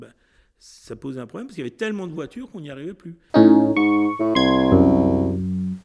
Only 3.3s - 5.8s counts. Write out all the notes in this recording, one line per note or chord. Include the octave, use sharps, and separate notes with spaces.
A2 C#4 D#4
G#2 C#6
A2
C2 C6 G#6
F#2